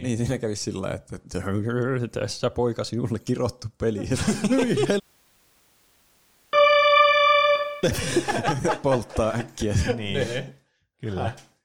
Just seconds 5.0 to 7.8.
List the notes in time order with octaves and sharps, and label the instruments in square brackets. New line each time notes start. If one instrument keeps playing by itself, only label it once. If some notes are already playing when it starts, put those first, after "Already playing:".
[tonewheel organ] D5 D6